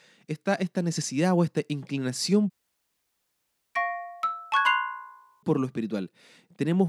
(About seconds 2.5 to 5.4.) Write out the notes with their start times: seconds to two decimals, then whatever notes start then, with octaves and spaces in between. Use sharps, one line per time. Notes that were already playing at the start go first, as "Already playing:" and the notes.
3.75 F5 C#6 A#6 D7
4.23 E6
4.52 A5 C#6 F#6 G#6
4.65 B5 C6 F#6 C7 F7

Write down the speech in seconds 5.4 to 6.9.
por lo espiritual. Tenemos